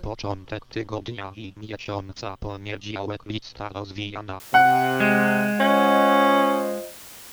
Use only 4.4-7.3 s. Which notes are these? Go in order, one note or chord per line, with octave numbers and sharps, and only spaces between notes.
C3 F#5
G#3
C#4 F4 C5 D#5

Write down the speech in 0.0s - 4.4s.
początek tygodnia i miesiąca poniedziałek lista rozwijana